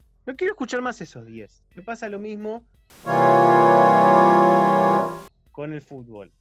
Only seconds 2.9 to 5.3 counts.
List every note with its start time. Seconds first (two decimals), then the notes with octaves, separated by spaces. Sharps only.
3.06 C3 E3 G3 A#3 F4 C#5